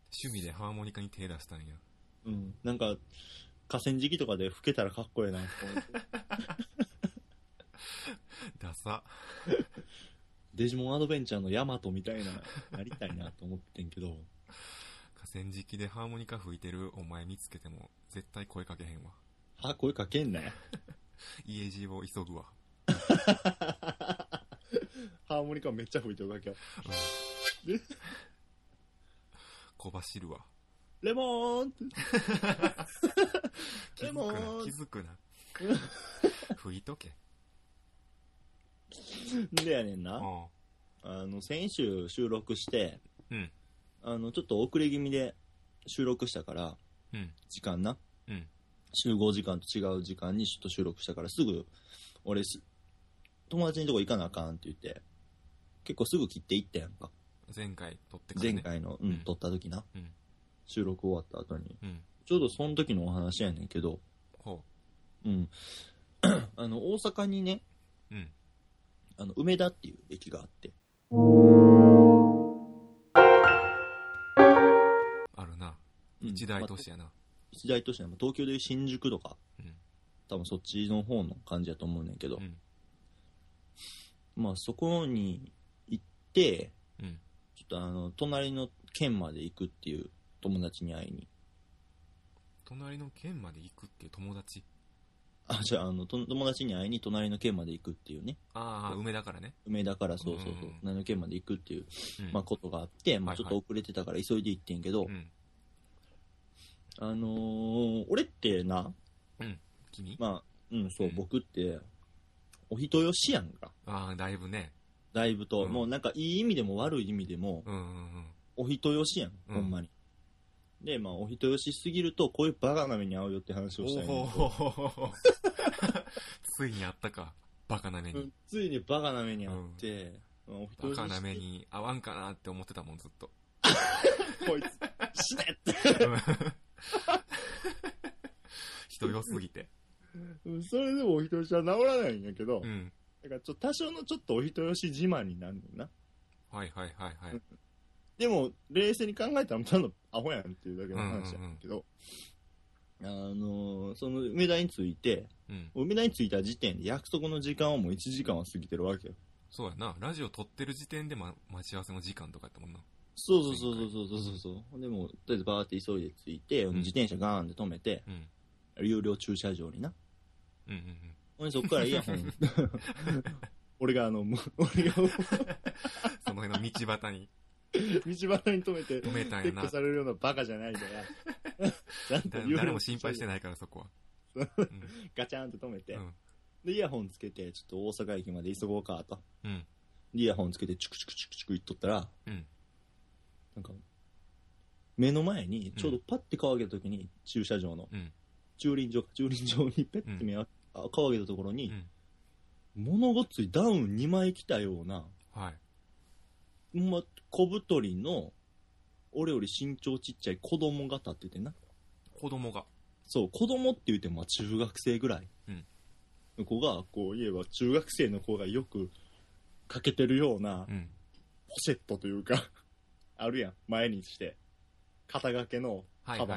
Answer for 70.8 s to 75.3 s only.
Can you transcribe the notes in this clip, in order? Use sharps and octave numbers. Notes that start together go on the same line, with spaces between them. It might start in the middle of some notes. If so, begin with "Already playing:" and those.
A2 D#3 A#3
F#4 A#4 C5 F5 G5 F6
F6 E7
C#4 G4 C#5
A#4